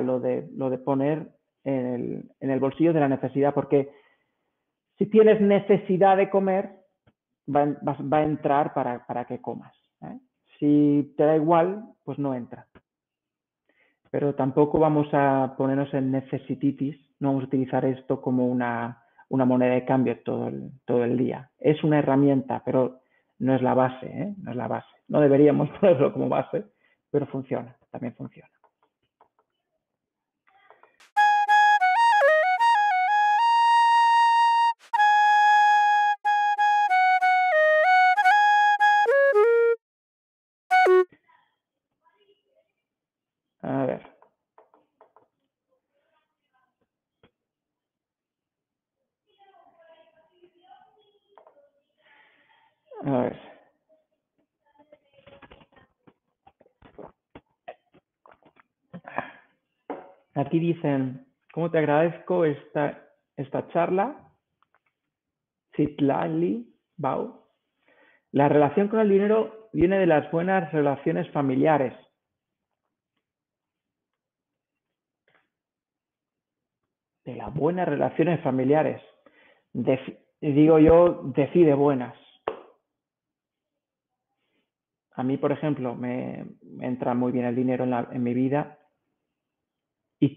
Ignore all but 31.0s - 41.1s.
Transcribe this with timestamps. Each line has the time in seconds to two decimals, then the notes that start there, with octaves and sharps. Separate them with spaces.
31.17 G#5
31.48 G#5
31.81 F#5
31.96 A#5
32.12 G#5
32.21 C#5
32.28 D#5
32.43 F#5
32.59 A#5
32.75 G#5
32.91 F#5
33.08 G#5
33.39 A#5
34.93 A#5
34.98 G#5
36.25 G#5
36.58 G#5
36.89 F#5
37.21 F#5
37.52 D#5
37.84 F#5
38.17 G#5
38.24 F#5
38.31 G#5
38.80 G#5
39.07 A#4
39.11 C#5
39.34 G#4
39.44 A#4
40.71 F#5
40.86 F#4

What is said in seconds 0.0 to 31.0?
lo de, poner en el, el bolsillo de la necesidad, porque si tienes necesidad de comer, va, a entrar para, que comas. ¿eh? Si te da igual, pues no entra. Pero tampoco vamos a ponernos en necesititis, no vamos a utilizar esto como una, moneda de cambio todo el, todo el día. Es una herramienta, pero no es la base, ¿eh? no es la base. No deberíamos ponerlo como base, pero funciona, también funciona.